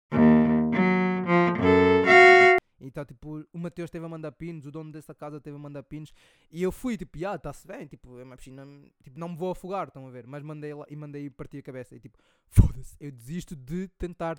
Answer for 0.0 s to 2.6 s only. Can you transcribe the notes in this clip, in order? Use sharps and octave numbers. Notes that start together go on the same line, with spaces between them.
D#2
F#3
F3
F#2 A4
F#4 F5